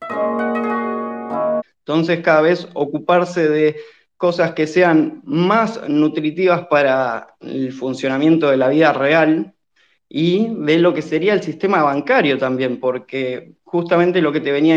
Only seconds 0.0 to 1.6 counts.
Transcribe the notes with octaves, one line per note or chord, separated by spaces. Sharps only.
E5
A#2 G#3 C#4 D#5
F#5
D#5
G#4
F#4
D#3 A#3 C#4 E4